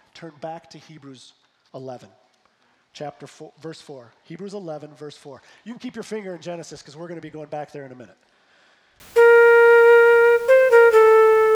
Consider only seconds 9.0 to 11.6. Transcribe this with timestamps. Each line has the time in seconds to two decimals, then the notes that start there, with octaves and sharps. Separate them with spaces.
9.16 A#4
10.48 C5
10.71 A#4
10.92 A4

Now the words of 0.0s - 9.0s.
Turn back to Hebrews 11, chapter 4, verse 4. Hebrews 11, verse 4. You can keep your finger in Genesis because we're going to be going back there in a minute.